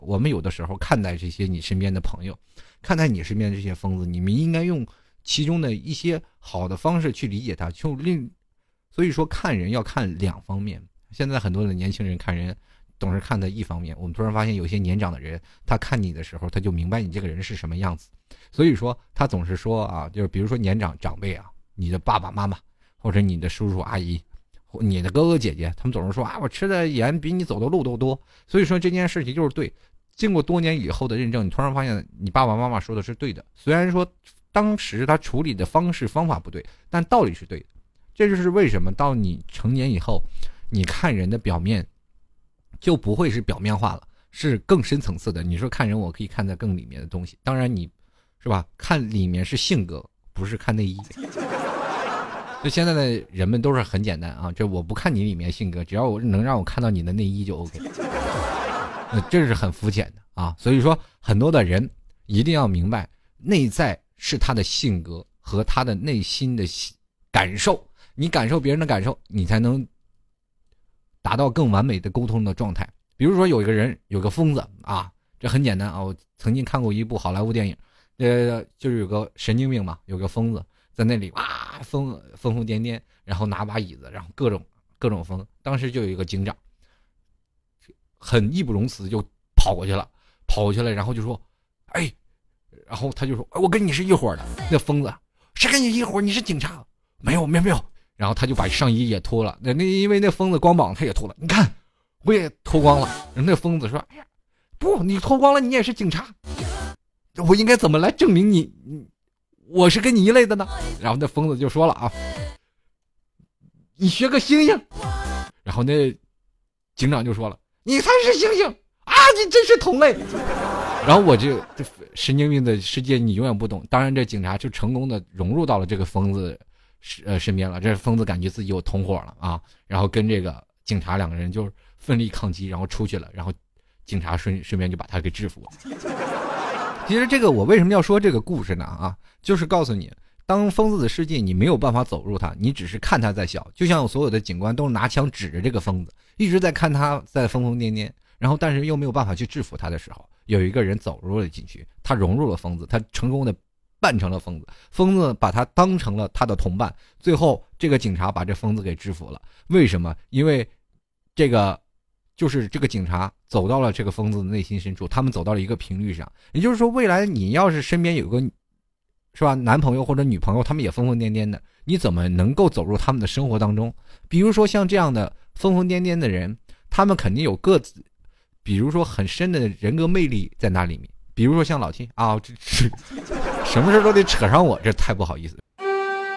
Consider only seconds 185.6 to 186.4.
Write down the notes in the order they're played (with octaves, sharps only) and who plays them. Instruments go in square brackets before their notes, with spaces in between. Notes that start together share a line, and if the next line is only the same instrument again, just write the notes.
[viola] G4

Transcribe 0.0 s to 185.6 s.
我们有的时候看待这些你身边的朋友，看待你身边这些疯子，你们应该用其中的一些好的方式去理解他，就另，所以说看人要看两方面。现在很多的年轻人看人。总是看的一方面，我们突然发现有些年长的人，他看你的时候，他就明白你这个人是什么样子，所以说他总是说啊，就是比如说年长长辈啊，你的爸爸妈妈，或者你的叔叔阿姨，你的哥哥姐姐，他们总是说啊，我吃的盐比你走的路都多，所以说这件事情就是对。经过多年以后的认证，你突然发现你爸爸妈妈说的是对的，虽然说当时他处理的方式方法不对，但道理是对的。这就是为什么到你成年以后，你看人的表面。就不会是表面化了，是更深层次的。你说看人，我可以看在更里面的东西。当然，你，是吧？看里面是性格，不是看内衣。就现在的人们都是很简单啊，这我不看你里面性格，只要我能让我看到你的内衣就 OK。这是很肤浅的啊。所以说，很多的人一定要明白，内在是他的性格和他的内心的感受。你感受别人的感受，你才能。达到更完美的沟通的状态。比如说，有一个人有个疯子啊，这很简单啊。我曾经看过一部好莱坞电影，呃，就是有个神经病嘛，有个疯子在那里哇疯疯疯癫癫，然后拿把椅子，然后各种各种疯。当时就有一个警长，很义不容辞就跑过去了，跑过去了，然后就说：“哎，然后他就说，我跟你是一伙的。”那疯子，谁跟你一伙？你是警察？没有，没有，没有。然后他就把上衣也脱了，那那因为那疯子光膀他也脱了，你看，我也脱光了。那疯子说：“哎呀，不，你脱光了，你也是警察，我应该怎么来证明你，我是跟你一类的呢？”然后那疯子就说了啊：“你学个猩猩。”然后那警长就说了：“你才是猩猩啊，你真是同类。”然后我就这神经病的世界你永远不懂。当然，这警察就成功的融入到了这个疯子。是呃身边了，这疯子感觉自己有同伙了啊，然后跟这个警察两个人就奋力抗击，然后出去了，然后警察顺顺便就把他给制服了。其实这个我为什么要说这个故事呢？啊，就是告诉你，当疯子的世界你没有办法走入他，你只是看他在笑，就像所有的警官都拿枪指着这个疯子，一直在看他在疯疯癫癫，然后但是又没有办法去制服他的时候，有一个人走入了进去，他融入了疯子，他成功的扮成了疯子，疯子把他当成了他的同伴，最后这个警察把这疯子给制服了。为什么？因为这个。就是这个警察走到了这个疯子的内心深处，他们走到了一个频率上。也就是说，未来你要是身边有个，是吧，男朋友或者女朋友，他们也疯疯癫癫的，你怎么能够走入他们的生活当中？比如说像这样的疯疯癫癫的人，他们肯定有各自，比如说很深的人格魅力在那里面。比如说像老 T 啊，这这 什么事都得扯上我，这太不好意思。